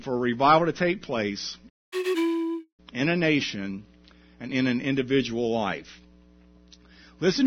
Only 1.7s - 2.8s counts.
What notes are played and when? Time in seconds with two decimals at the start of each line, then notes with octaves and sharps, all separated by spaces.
1.93 F#4
2.04 F#4
2.16 E4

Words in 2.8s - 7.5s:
in a nation and in an individual life. Listen